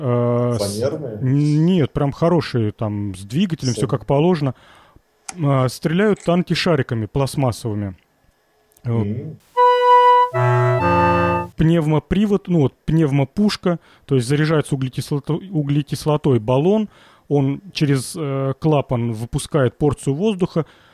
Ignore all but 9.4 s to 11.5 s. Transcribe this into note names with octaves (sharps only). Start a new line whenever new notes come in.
B4 B5
B2 E5
F#2 A#2 F3 A5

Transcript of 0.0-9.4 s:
Э, Фанерные? Нет, прям хорошие, там, с двигателем, все как положено. Э, стреляют танки шариками пластмассовыми. Mm-hmm.